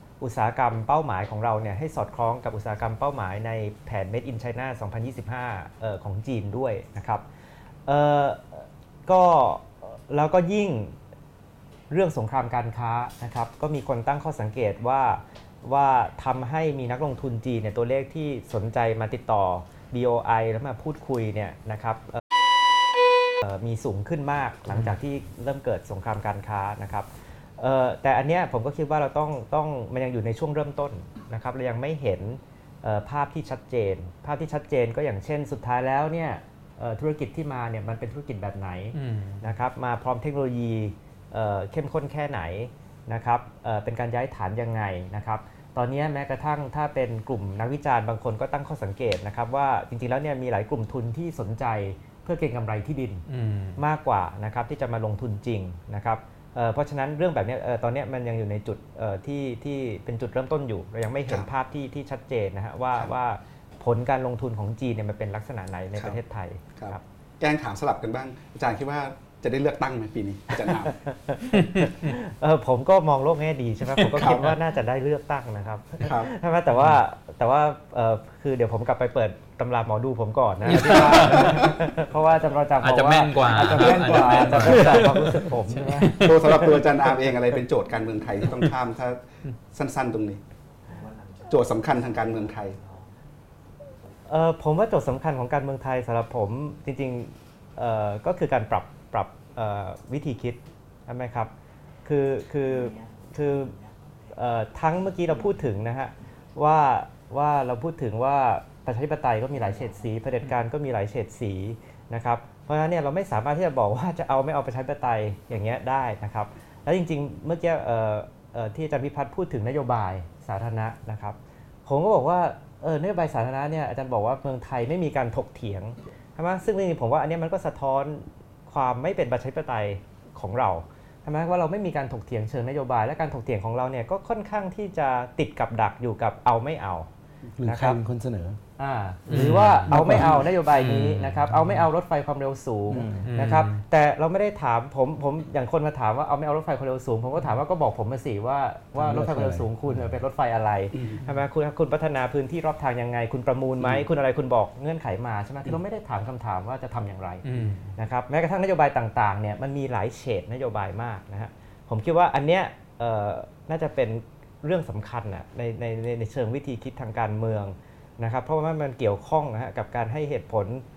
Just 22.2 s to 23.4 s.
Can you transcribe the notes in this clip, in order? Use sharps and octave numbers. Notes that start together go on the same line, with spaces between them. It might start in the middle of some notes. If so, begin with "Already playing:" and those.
B5
B4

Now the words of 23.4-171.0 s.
มีสูงขึ้นมากหลังจากที่เริ่มเกิดสงครามการค้านะครับแต่อันเนี้ยผมก็คิดว่าเราต้องต้องมันยังอยู่ในช่วงเริ่มต้นนะครับเรายังไม่เห็นภาพที่ชัดเจนภาพที่ชัดเจนก็อย่างเช่นสุดท้ายแล้วเนี่ยธุรกิจที่มาเนี่ยมันเป็นธุรกิจแบบไหนอืมนะครับมาพร้อมเทคโนโลยีเอ่อเข้มข้นแค่ไหนนะครับเอ่อเป็นการย้ายฐานยังไงนะครับตอนนี้แม้กระทั่งถ้าเป็นกลุ่มนักวิจารณ์บางคนก็ตั้งข้อสังเกตนะครับว่าจริงๆแล้วเนี่ยมีหลายกลุ่มทุนที่สนใจเพื่อเก็งกำไรที่ดินอืมมากกว่านะครับที่จะมาลงทุนจริงนะครับเอ่อเพราะฉะนั้นเรื่องแบบเนี้ยเอ่อตอนเนี้ยมันยังอยู่ในจุดเอ่อที่ที่เป็นจุดเริ่มต้นอยู่ เรายังไม่เห็นครับภาพที่ที่ชัดเจนนะฮะว่าครับว่าผลการลงทุนของจีนเนี่ยมันเป็นลักษณะไหนในครับประเทศไทยครับแกล้งถามสลับกันบ้าง อาจารย์คิดว่าจะได้เลือกตั้งไหมปีนี้อาจารย์ถามเออผมก็มองโลกแง่ดีใช่ไหมผมก็คิดว่าน่าจะได้เลือกตั้งนะครับครับใช่ไหมแต่ว่าแต่ว่าเออคือเดี๋ยวผมกลับไปเปิดตำราหมอดูผมก่อนนะเพราะว่าจำเราจำอาจจะแม่นกว่าอาจจะแม่นกว่าอาอาจจจะจะแม่แม่นนกว่าจากความรู้สึกผมใช่ไหมตัวสำหรับตัวอาจารย์อาร์มเองอะไรเป็นโจทย์การเมืองไทยที่ต้องข้ามถ้าสั้น ๆ ตรงนี้โจทย์สำคัญทางการเมืองไทยเออผมว่าโจทย์สำคัญของการเมืองไทยสำหรับผมจริงๆก็คือการปรับปรับวิธีคิดใช่ไหมครับคือคือคืออทั้งเมื่อกี้เราพูดถึงนะฮะว่าว่าเราพูดถึงว่าประชาธิปไตยก็มีหลายเฉดสีเผด็จการก็มีหลายเฉดสีนะครับเพราะฉะนั้นเนี่ยเราไม่สามารถที่จะบอกว่าจะเอาไม่เอาประชาธิปไตยอย่างเงี้ยได้นะครับแล้วจริงๆ เมื่อกี้ที่อาจารย์พิพัฒน์พูดถึงนโยบายสาธารณะนะครับผมก็บอกว่าเออนโยบายสาธารณะเนี่ยอาจารย์บอกว่าเมืองไทยไม่มีการถกเถียงใช่ไหมซึ่งจริงๆผมว่าอันนี้มันก็สะท้อนความไม่เป็นประชาธิปไตยของเราใช่ไหมว่าเราไม่มีการถกเถียงเชิงนโยบาย และการถกเถียงของเราเนี่ยก็ค่อนข้างที่จะติดกับดักอยู่กับเอาไม่เอาหรือนะใคครรับเป็นคนเสนออ่าหรือว่าเอาไม่เอานโยบายนี้อืมนะครับเอาไม่เอารถไฟความเร็วสูงอืมนะครับแต่เราไม่ได้ถามผมผมอย่างคนมาถามว่าเอาไม่เอารถไฟความเร็วสูง ผมก็ถามว่าก็บอกผมมาสิว่าว่ารถไฟความเร็วสูงคุณเป็นรถไฟอะไรใช่ไหมคุณคุณพัฒนาพื้นที่รอบทางยังไง คุณประมูลไหมคุณอะไรคุณบอกเงื่อนไขมาใช่ไหมคือเราไม่ได้ถามคำถามว่าจะทำอย่างไรอืมนะครับแม้กระทั่งนโยบายต่างๆเนี่ยมันมีหลายเฉดนโยบายมากนะฮะผมคิดว่าอันเนี้ยเอ่อน่าจะเป็นเรื่องสำคัญนะในในในในเชิงวิธีคิดทางการเมืองนะครับเพราะว่ามันเกี่ยวข้องนะฮะกับการให้เหตุผล